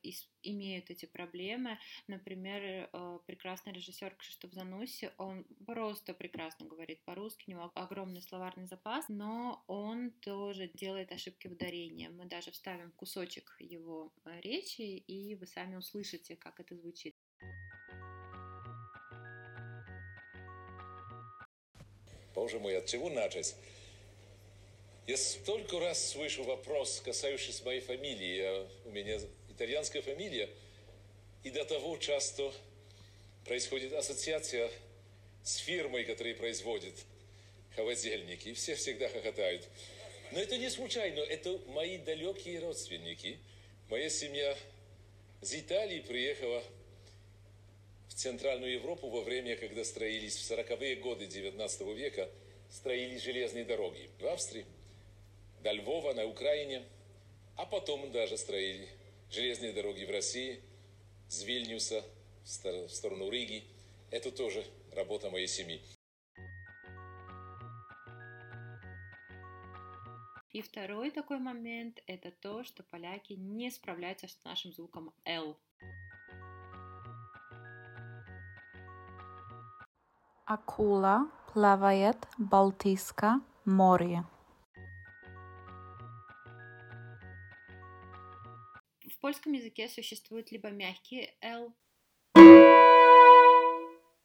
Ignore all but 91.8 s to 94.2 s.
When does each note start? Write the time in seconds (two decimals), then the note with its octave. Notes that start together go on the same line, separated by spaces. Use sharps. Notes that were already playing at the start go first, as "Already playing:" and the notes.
92.36 E4 B4 C#5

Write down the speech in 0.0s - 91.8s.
из, имеют эти проблемы. Например, э, прекрасный режиссер Кшиштоф Зануси, он просто прекрасно говорит по-русски, у него огромный словарный запас, но он тоже делает ошибки в ударении. Мы даже вставим кусочек его э, речи, и вы сами услышите, как это звучит. Боже мой, от чего начать? Я столько раз слышу вопрос, касающийся моей фамилии. Я, у меня итальянская фамилия. И до того часто происходит ассоциация с фирмой, которая производит холодильники. И все всегда хохотают. Но это не случайно. Это мои далекие родственники. Моя семья из Италии приехала Центральную Европу во время, когда строились в 40-е годы 19 века, строились железные дороги. В Австрии, до Львова, на Украине, а потом даже строили железные дороги в России, с Вильнюса в сторону Риги. Это тоже работа моей семьи. И второй такой момент– это то, что поляки не справляются с нашим звуком «л». Акула плавает в Балтийском море. В польском языке существуют либо мягкие «л»,